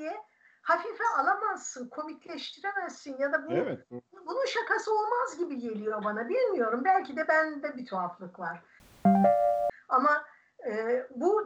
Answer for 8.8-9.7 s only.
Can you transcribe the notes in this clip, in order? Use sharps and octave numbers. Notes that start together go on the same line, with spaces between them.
G3 F5
G5
D5 F5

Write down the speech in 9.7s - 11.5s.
Ama e, bu